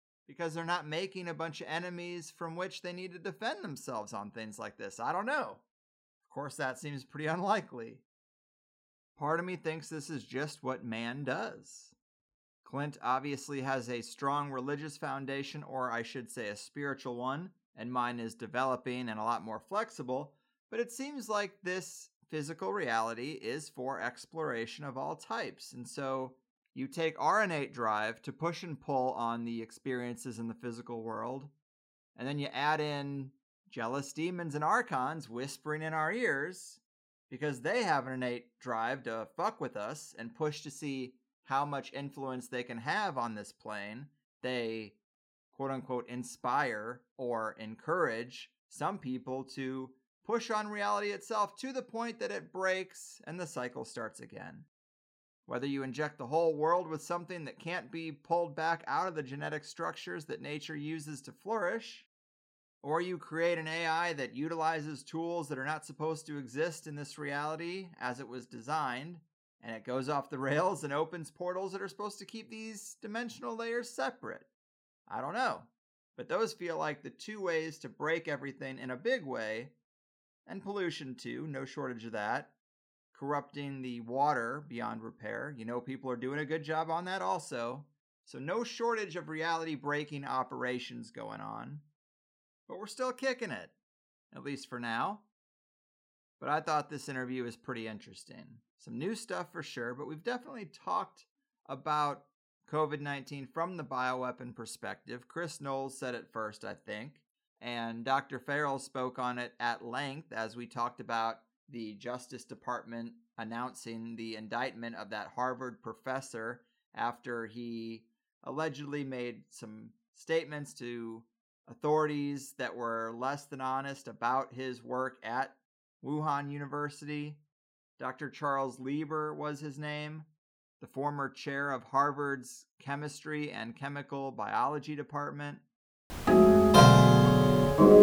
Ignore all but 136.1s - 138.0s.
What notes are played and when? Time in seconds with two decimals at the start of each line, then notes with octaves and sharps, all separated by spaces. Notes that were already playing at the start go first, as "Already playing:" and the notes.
136.27 F2 G#3 A3 F#4 G#4
136.74 F#2 B2 D3 C5 F5
137.25 C#5
137.78 G#2 B2 D#3 G3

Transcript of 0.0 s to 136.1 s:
because they're not making a bunch of enemies from which they need to defend themselves on things like this. I don't know. Of course, that seems pretty unlikely. Part of me thinks this is just what man does. Clint obviously has a strong religious foundation, or I should say a spiritual one, and mine is developing and a lot more flexible, but it seems like this physical reality is for exploration of all types. And so you take our innate drive to push and pull on the experiences in the physical world, and then you add in jealous demons and archons whispering in our ears because they have an innate drive to fuck with us and push to see how much influence they can have on this plane. They quote unquote inspire or encourage some people to push on reality itself to the point that it breaks and the cycle starts again. Whether you inject the whole world with something that can't be pulled back out of the genetic structures that nature uses to flourish, or you create an AI that utilizes tools that are not supposed to exist in this reality as it was designed, and it goes off the rails and opens portals that are supposed to keep these dimensional layers separate. I don't know. But those feel like the two ways to break everything in a big way and pollution too, no shortage of that. Corrupting the water beyond repair. You know, people are doing a good job on that also. So, no shortage of reality breaking operations going on. But we're still kicking it, at least for now. But I thought this interview was pretty interesting. Some new stuff for sure, but we've definitely talked about COVID 19 from the bioweapon perspective. Chris Knowles said it first, I think. And Dr. Farrell spoke on it at length as we talked about the Justice Department announcing the indictment of that Harvard professor after he allegedly made some statements to authorities that were less than honest about his work at Wuhan University. Dr. Charles Lieber was his name, the former chair of Harvard's Chemistry and Chemical Biology Department.